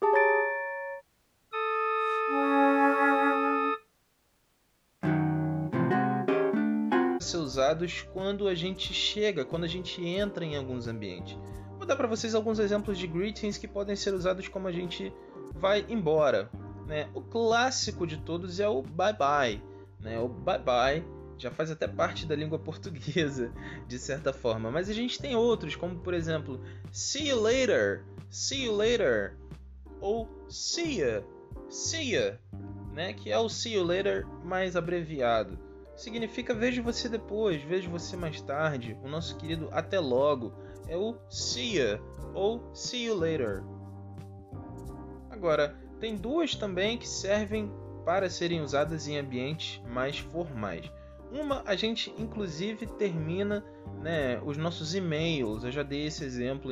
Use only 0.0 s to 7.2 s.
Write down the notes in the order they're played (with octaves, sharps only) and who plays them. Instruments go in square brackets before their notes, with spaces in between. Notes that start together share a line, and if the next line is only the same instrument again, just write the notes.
[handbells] G4 G#4 A5
C#5 A#5 A6 D7
[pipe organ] A4 D#6
[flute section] C#4
[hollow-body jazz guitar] F#2 D#3 F#3
A2 C3 E3 F3
C3 G#3 F#4
C#4 G4 G#4 D#5
A3 D4
C4 F4 F#4 G#5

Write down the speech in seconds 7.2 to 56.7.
ser usados quando a gente chega, quando a gente entra em alguns ambientes. Vou dar para vocês alguns exemplos de greetings que podem ser usados como a gente vai embora. Né? O clássico de todos é o bye bye. Né? O bye bye já faz até parte da língua portuguesa, de certa forma. Mas a gente tem outros, como por exemplo, see you later, see you later, ou see ya, see ya, né? Que é o see you later mais abreviado. Significa vejo você depois, vejo você mais tarde. O nosso querido até logo é o see ya ou see you later. Agora, tem duas também que servem para serem usadas em ambientes mais formais. Uma, a gente inclusive termina né, os nossos e-mails. Eu já dei esse exemplo